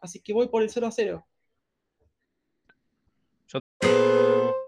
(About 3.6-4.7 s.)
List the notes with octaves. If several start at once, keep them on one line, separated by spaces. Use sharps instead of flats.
A#2 B3 G#4 A4 B4 C5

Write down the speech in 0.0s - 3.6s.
Así que voy por el 0 a 0. Yo